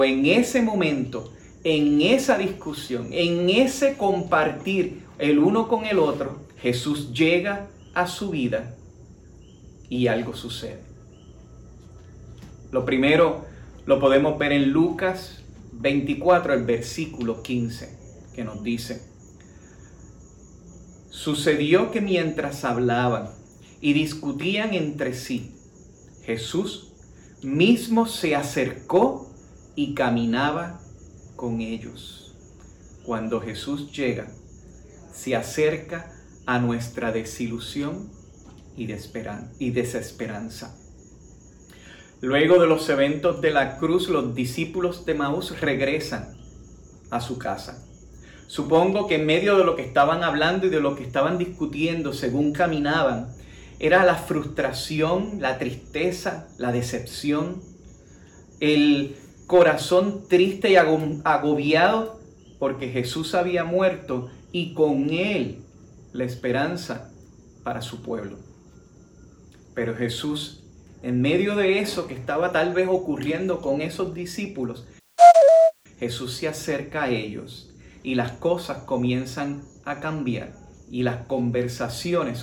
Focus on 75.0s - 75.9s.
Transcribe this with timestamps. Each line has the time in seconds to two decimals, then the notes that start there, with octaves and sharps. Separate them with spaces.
75.20 F5
75.35 E5
75.42 C#5
75.48 E5